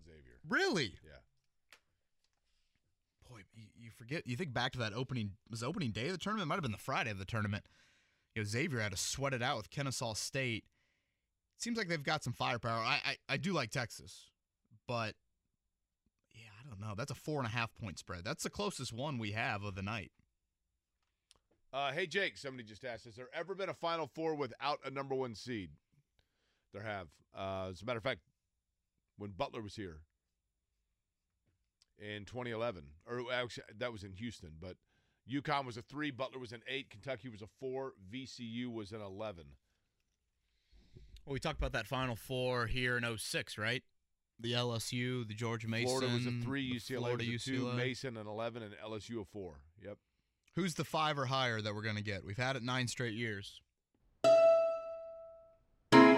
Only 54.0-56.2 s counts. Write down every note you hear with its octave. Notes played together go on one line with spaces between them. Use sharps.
E5
A#3 C4 E4 G#4